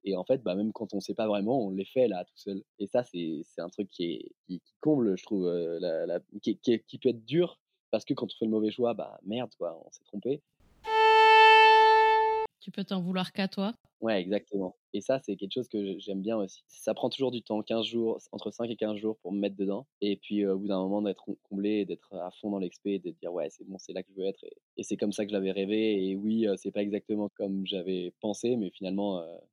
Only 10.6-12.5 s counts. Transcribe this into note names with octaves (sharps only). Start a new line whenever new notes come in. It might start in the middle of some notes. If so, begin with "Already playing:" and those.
A4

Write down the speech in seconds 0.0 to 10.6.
Et en fait, bah, même quand on sait pas vraiment, on les fait là tout seul. Et ça, c'est un truc qui, est, qui, comble, je trouve, euh, qui, qui, qui, peut être dur parce que quand on fait le mauvais choix, bah merde, quoi, on s'est trompé.